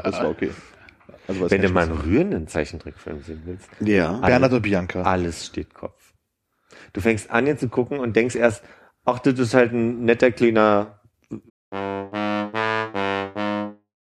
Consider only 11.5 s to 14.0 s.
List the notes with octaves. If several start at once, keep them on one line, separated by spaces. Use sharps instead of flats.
G2
G#2
A2
G2
G#2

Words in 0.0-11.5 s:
das war okay. Also Wenn du mal einen rührenden Zeichentrickfilm sehen willst, Ja. Bernhard und Bianca. alles steht Kopf. Du fängst an, jetzt zu gucken und denkst erst, ach, das ist halt ein netter kleiner,